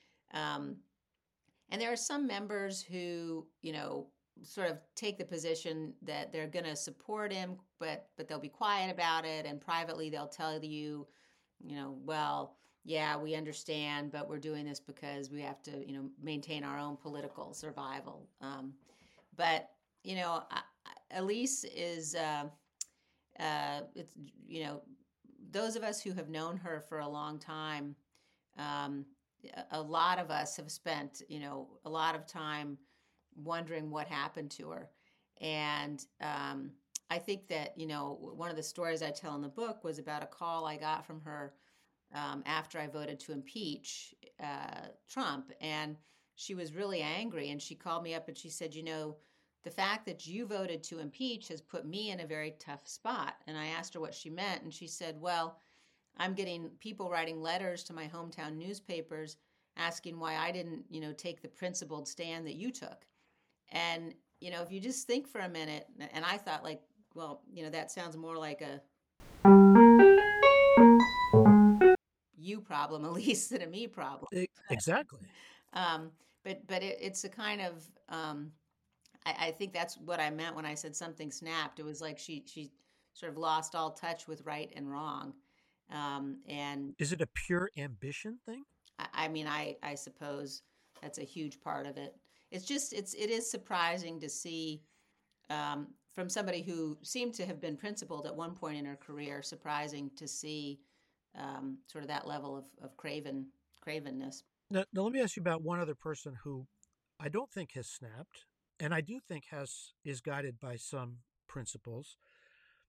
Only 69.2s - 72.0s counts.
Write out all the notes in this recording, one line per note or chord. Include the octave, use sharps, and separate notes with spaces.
G3
A#3
G4
G#4
C#5
A#3
B5
A2
G#3
F#4